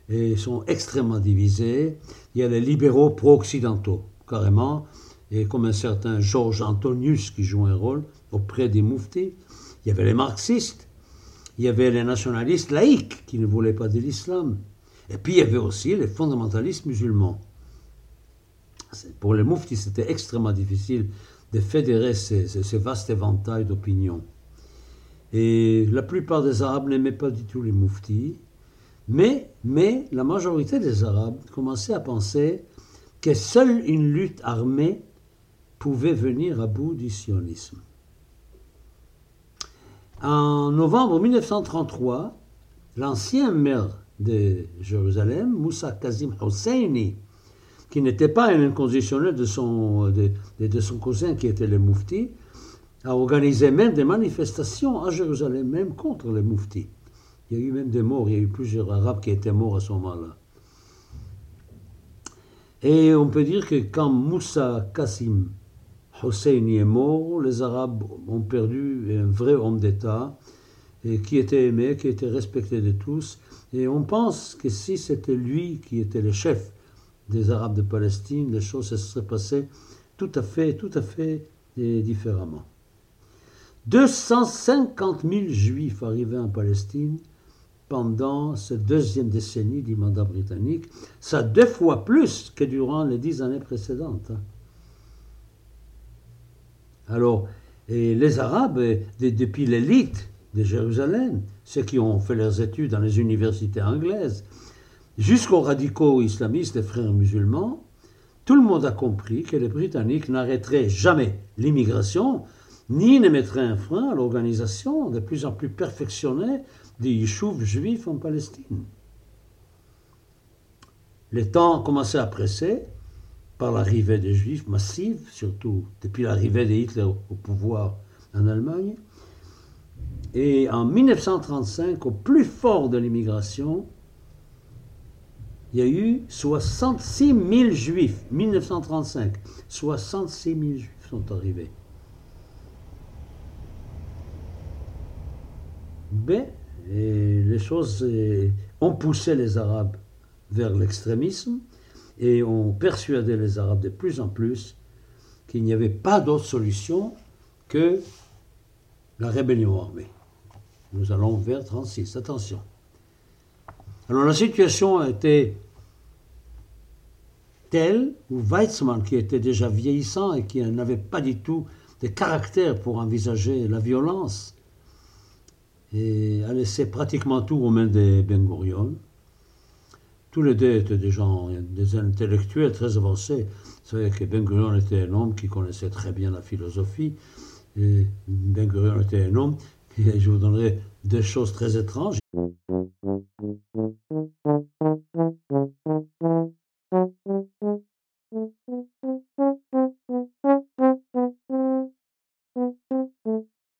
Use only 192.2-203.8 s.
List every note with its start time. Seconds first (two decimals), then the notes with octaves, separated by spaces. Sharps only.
192.34 F2
192.69 F#2
193.04 G2
193.40 G#2
193.75 A2
194.10 D#3
194.45 D3
194.81 D#3
195.16 E3
195.51 C#3
195.86 D#3
196.22 E3
196.92 F#3
197.27 G3
197.62 G#3
198.33 A3
198.68 B3
199.03 C4
199.39 C#4
199.74 C4
200.09 B3
200.44 C#4
200.80 C4
201.15 B3
201.50 C4
202.56 B3
202.91 C4
203.26 A3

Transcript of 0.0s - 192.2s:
sont extrêmement divisés. Il y a les libéraux pro-occidentaux, carrément, et comme un certain Georges Antonius qui joue un rôle auprès des mouftis. Il y avait les marxistes, il y avait les nationalistes laïcs qui ne voulaient pas de l'islam. Et puis il y avait aussi les fondamentalistes musulmans. Pour les mouftis, c'était extrêmement difficile de fédérer ces vastes éventails d'opinions. Et la plupart des Arabes n'aimaient pas du tout les mouftis. Mais, la majorité des Arabes commençaient à penser que seule une lutte armée pouvait venir à bout du sionisme. En novembre 1933, l'ancien maire de Jérusalem, Moussa Kazim Hosseini, qui n'était pas un inconditionnel de son, son cousin qui était le moufti, a organisé même des manifestations à Jérusalem, même contre les mouftis. Il y a eu même des morts, il y a eu plusieurs Arabes qui étaient morts à ce moment-là. Et on peut dire que quand Moussa Kassim Hosseini est mort, les Arabes ont perdu un vrai homme d'État qui était aimé, qui était respecté de tous. Et on pense que si c'était lui qui était le chef des Arabes de Palestine, les choses se seraient passées tout à fait, tout à fait différemment. 250 000 juifs arrivaient en Palestine pendant cette deuxième décennie du mandat britannique. Ça deux fois plus que durant les dix années précédentes. Hein. Alors, les Arabes, depuis l'élite de Jérusalem, ceux qui ont fait leurs études dans les universités anglaises, jusqu'aux radicaux islamistes, les frères musulmans, tout le monde a compris que les Britanniques n'arrêteraient jamais l'immigration, ni ne mettraient un frein à l'organisation de plus en plus perfectionnée des yishuv juifs en Palestine. Les temps commençaient à presser par l'arrivée des juifs massive, surtout depuis l'arrivée de Hitler au pouvoir en Allemagne. Et en 1935, au plus fort de l'immigration, il y a eu 66 000 juifs, 1935. 66 000 juifs sont arrivés. Mais les choses ont poussé les Arabes vers l'extrémisme et ont persuadé les Arabes de plus en plus qu'il n'y avait pas d'autre solution que la rébellion armée. Nous allons vers 36, attention. Alors la situation était telle où Weizmann, qui était déjà vieillissant et qui n'avait pas du tout de caractère pour envisager la violence, et a laissé pratiquement tout aux mains des Ben Gurion. Tous les deux étaient des gens, des intellectuels très avancés. Vous savez que Ben Gurion était un homme qui connaissait très bien la philosophie. Et ben Gurion était un homme je vous donnerai des choses très étranges.